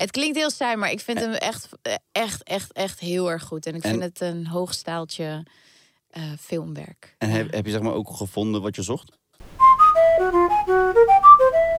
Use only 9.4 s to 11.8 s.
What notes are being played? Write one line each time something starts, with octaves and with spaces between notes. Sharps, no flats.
C6
D#6
E5
F#4
F4
G#5
F#4
A#4
G5
D6
C5
E5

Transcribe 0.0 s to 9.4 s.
Het klinkt heel saai, maar ik vind hem echt, echt, echt, echt heel erg goed. En ik En- vind het een hoogstaaltje eh, filmwerk. En heb, heb je zeg maar ook gevonden wat je zocht?